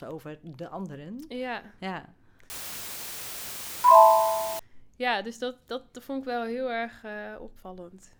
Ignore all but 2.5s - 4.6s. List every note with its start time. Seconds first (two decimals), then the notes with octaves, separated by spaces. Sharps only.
3.84 B5
3.87 C6
3.91 E5
3.94 A5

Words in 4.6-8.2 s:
Ja, dus dat, dat vond ik wel heel erg eh, opvallend.